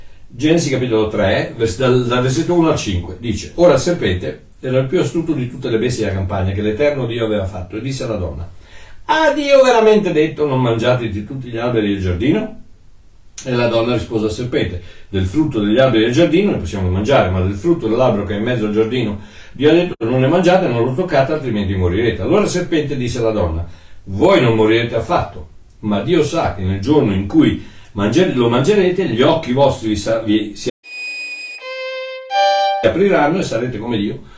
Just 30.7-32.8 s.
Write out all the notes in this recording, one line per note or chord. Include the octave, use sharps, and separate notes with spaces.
D#7
C5
D5 G5